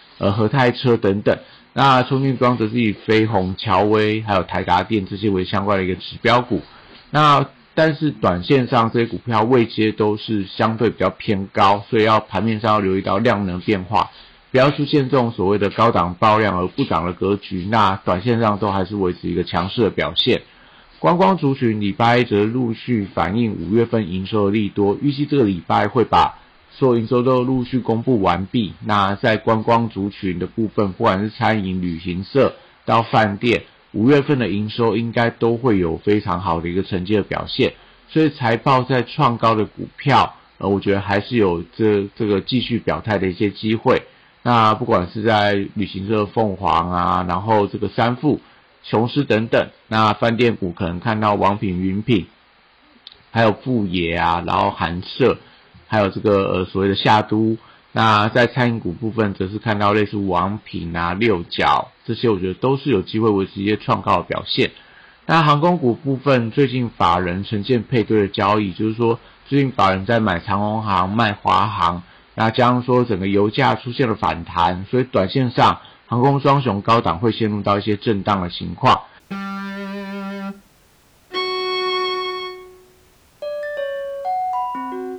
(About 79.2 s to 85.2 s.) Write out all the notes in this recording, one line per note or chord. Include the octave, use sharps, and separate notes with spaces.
G3
F#4 C#6
D5
A6
C#5
F#5
B5
C4
F#4